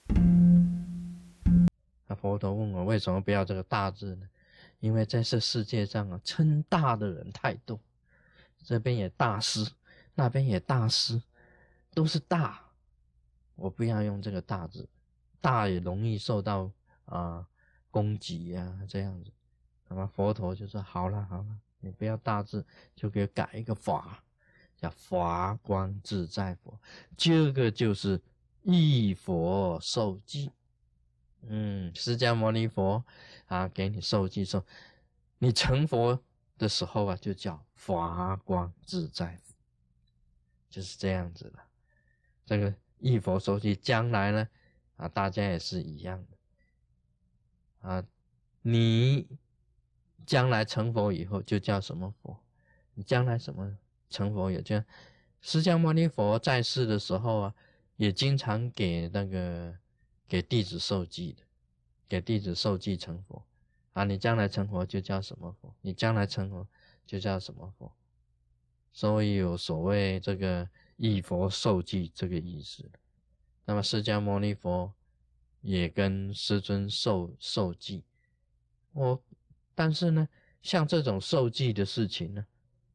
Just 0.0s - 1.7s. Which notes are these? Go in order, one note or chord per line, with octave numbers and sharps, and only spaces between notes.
G3
F3
F3